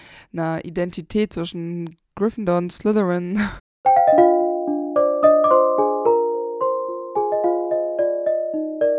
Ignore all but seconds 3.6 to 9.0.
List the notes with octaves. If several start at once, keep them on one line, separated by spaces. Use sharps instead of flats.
C5 G5
F5
D4 D#5
F4 F5
F4
D4
C5 D5 D6
D4 D#5 D#6
D6
F4 C5 C6
D4 G#4 G#5
F4 A#4 A#5
C5
C5 C6
F4
F4 G#4 G#5
D#5
F4 C5 F5
C5 D#5
F4 D5
D5 D#5
D#4
A#4 D5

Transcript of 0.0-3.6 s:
einer Identität zwischen Gryffindor und Slytherin